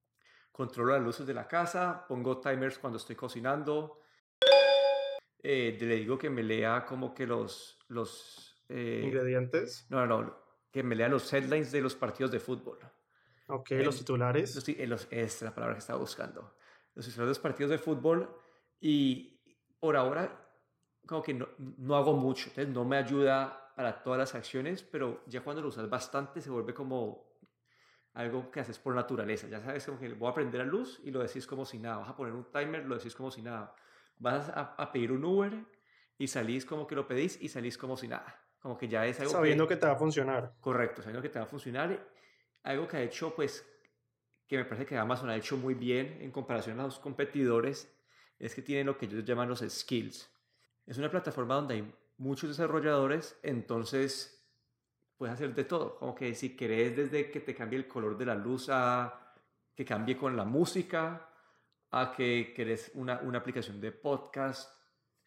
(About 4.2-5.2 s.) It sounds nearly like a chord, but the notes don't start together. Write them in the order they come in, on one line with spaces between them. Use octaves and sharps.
C5 C#5 G#5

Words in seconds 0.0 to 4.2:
Controlo las luces de la casa, pongo timers cuando estoy cocinando,